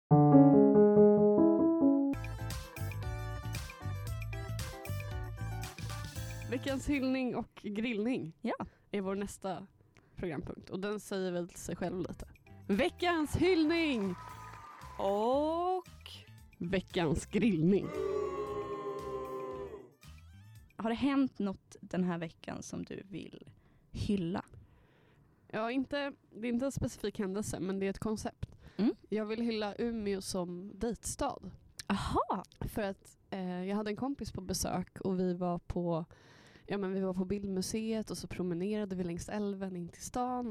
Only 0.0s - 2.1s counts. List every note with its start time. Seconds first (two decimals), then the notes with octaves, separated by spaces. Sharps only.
0.11 D3
0.32 C#4
0.53 G#3
0.75 G#3
0.96 G#3
1.17 G#3
1.38 E4
1.59 E4
1.81 C#4